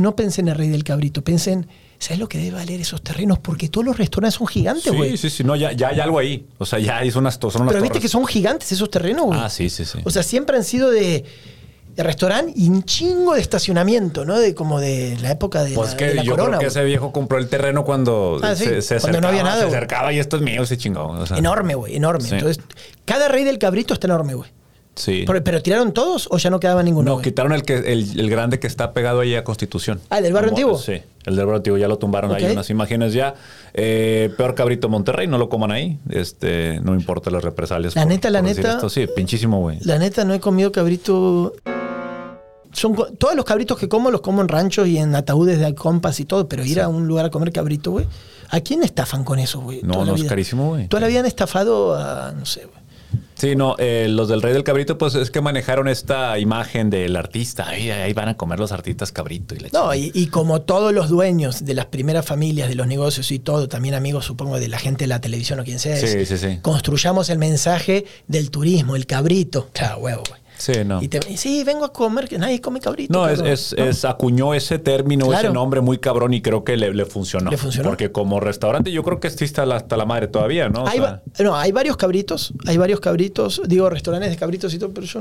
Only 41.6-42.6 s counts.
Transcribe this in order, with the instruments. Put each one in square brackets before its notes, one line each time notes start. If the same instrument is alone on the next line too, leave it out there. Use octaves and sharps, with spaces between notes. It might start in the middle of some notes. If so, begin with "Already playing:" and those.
[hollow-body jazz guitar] A#2 B3 [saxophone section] F3 [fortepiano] F#4 A4 F#5 [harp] C#5